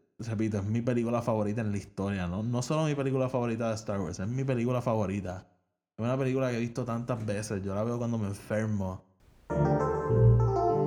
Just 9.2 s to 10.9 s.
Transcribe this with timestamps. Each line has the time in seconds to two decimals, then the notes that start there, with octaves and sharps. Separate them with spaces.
9.50 D#2 D3 F3 A3 A#4 D5
9.65 G4 A#4
9.80 A4 C5
9.95 A4 C5
10.09 A#1 A#2 G3
10.40 A4
10.48 G4
10.56 F4 A4
10.69 D3 G3